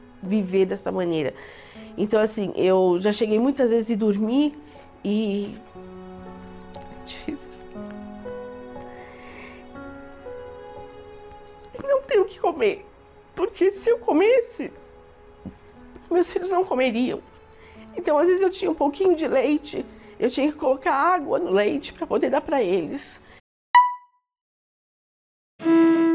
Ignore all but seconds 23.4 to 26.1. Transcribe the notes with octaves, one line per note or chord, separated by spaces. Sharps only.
B5
E4